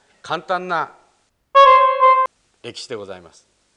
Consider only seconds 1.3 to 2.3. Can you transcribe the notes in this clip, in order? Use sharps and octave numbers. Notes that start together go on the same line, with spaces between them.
C#5
C5
C5